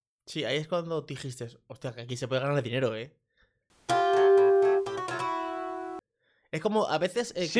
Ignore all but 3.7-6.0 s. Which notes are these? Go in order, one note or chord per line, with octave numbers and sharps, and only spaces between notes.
A2 F4 G4
F#3 A3
A2
F#3 A3
A2 G4
F#4
F#3 A3 F4
E4 F#4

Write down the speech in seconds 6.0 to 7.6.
Es como, a veces eh, Sí.